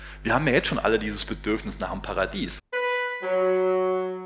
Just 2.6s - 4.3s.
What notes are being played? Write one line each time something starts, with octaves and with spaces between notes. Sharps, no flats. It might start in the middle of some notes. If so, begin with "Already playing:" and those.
B4
F#3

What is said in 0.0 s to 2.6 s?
Wir haben ja jetzt schon alle dieses Bedürfnis nach dem Paradies